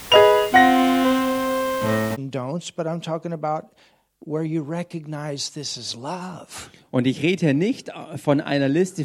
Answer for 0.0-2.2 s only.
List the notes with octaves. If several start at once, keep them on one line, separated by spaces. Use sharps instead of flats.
G#4 B4 D#5 F7
C4 F4 F#5 A#6
C5
A2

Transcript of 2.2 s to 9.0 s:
and don'ts, but I'm talking about where you recognize this is love. Und ich rede hier nicht von einer Liste